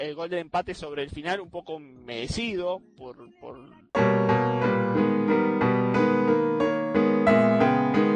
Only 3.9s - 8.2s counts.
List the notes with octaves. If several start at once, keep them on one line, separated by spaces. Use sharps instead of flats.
B2 G3 A#3 C#5
B2 A#3
A#2 G3 A#3 B4
D#3 G#3 B3
D#3 G3 B3 A#4
B2 G3 B3
D#3 G#3 B3 B4
D#3 A#3
D#3 A#3 C#5
D#3 G#3 B3
A#2 G#3 B3 E5
C#3 G#3 B3 G5
D#3 G#3 B3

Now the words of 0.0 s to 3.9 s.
el gol de empate sobre el final un poco merecido por, por